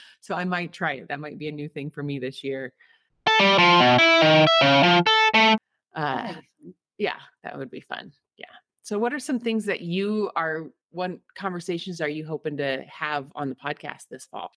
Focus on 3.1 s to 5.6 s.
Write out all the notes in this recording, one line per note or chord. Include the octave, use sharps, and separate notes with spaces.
A4
G3
F3
B2
E4
D#3
E5
C#3
F3
A4
A3